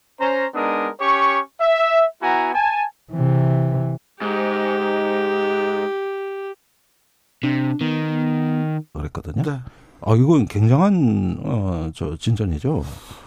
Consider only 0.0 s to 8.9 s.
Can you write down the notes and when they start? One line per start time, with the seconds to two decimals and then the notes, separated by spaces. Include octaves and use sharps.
0.20 C#4 C5 A#5
0.54 G#3 B3 D4 D#4 A#4 D#6
1.00 C#4 G4 C#5 C#6
1.61 E5
2.22 B3 E4 F#4 F#5 G#5 A#5
2.54 G#5 A5
3.13 C3 E3
4.21 G#2 G4
7.43 C3 D4
7.81 D#3 B3